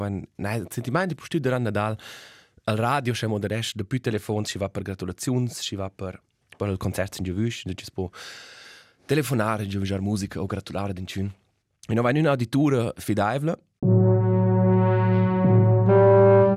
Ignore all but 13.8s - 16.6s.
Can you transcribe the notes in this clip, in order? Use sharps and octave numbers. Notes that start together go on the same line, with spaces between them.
A2 F#3
A2
G3